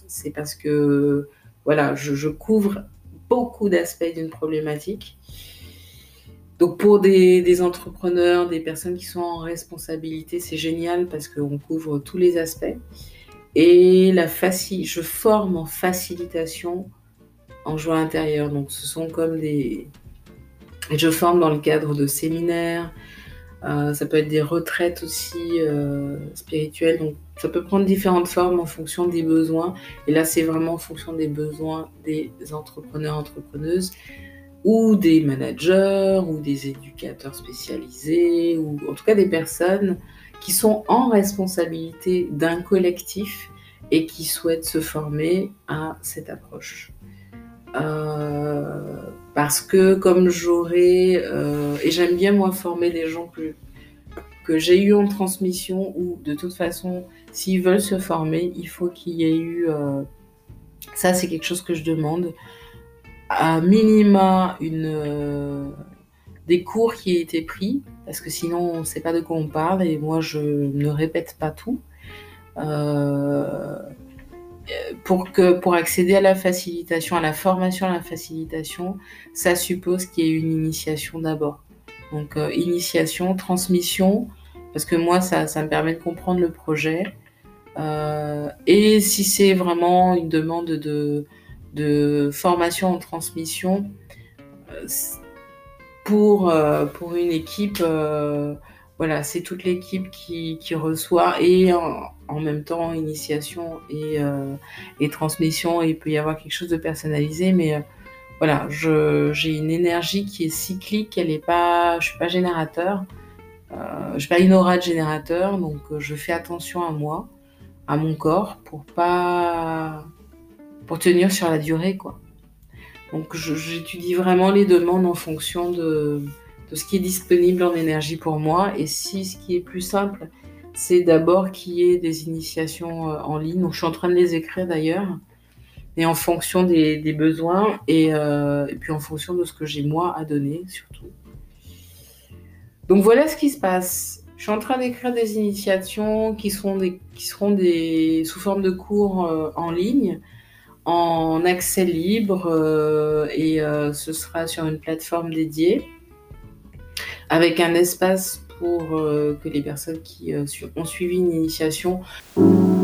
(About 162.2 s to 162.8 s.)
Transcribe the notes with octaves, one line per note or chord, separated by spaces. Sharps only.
G#2 F#3 C#4 E4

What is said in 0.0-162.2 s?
C'est parce que voilà, je, je couvre beaucoup d'aspects d'une problématique. Donc pour des, entrepreneurs, des personnes qui sont en responsabilité, c'est génial parce qu'on couvre tous les aspects. Et la je forme en facilitation en joie intérieure. Donc ce sont comme des... Je forme dans le cadre de séminaires, euh, ça peut être des retraites aussi euh, spirituelles. Donc ça peut prendre différentes formes en fonction des besoins. Et là c'est vraiment en fonction des besoins des entrepreneurs, entrepreneuses ou des managers ou des éducateurs spécialisés ou en tout cas des personnes qui sont en responsabilité d'un collectif et qui souhaitent se former à cette approche. Euh, parce que comme j'aurais, euh, et j'aime bien moi former les gens que, que j'ai eu en transmission ou de toute façon, s'ils veulent se former, il faut qu'il y ait eu, euh, ça c'est quelque chose que je demande, à minima une, euh, des cours qui aient été pris, parce que sinon on ne sait pas de quoi on parle et moi je ne répète pas tout. Euh, pour, que, pour accéder à la facilitation, à la formation à la facilitation, ça suppose qu'il y ait une initiation d'abord. Donc euh, initiation, transmission, parce que moi ça, ça me permet de comprendre le projet. et si c'est vraiment une demande de, de formation en transmission euh, pour, euh, pour une équipe. Euh, voilà, c'est toute l'équipe qui, qui, reçoit et en, même temps initiation et, et, transmission. il peut y avoir quelque chose de personnalisé, mais voilà, j'ai une énergie qui est cyclique. Elle est pas, je suis pas générateur. Je suis pas une aura de générateur, donc je fais attention à moi, à mon corps, pour pas pour tenir sur la durée, quoi. Donc j'étudie vraiment les demandes en fonction de, ce qui est disponible en énergie pour moi. Et si ce qui est plus simple, c'est d'abord qu'il y ait des initiations euh, en ligne. Donc je suis en train de les écrire d'ailleurs. Et en fonction des, besoins euh, et, puis en fonction de ce que j'ai moi à donner surtout. Donc voilà ce qui se passe. Je suis en train d'écrire des initiations qui des, qui seront des, sous forme de cours euh, en ligne en accès libre euh, et euh, ce sera sur une plateforme dédiée. avec un espace pour que les personnes qui ont suivi une initiation